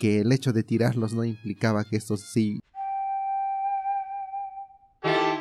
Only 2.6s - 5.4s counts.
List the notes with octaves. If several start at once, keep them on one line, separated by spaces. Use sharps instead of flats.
G5
D#3 E4 F4 G4 A4